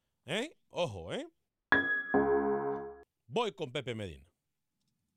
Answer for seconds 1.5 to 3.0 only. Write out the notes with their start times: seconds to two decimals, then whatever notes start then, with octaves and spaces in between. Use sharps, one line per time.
1.72 G#6
2.14 C#2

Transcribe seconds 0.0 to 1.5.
¿Eh? Ojo, ¿eh?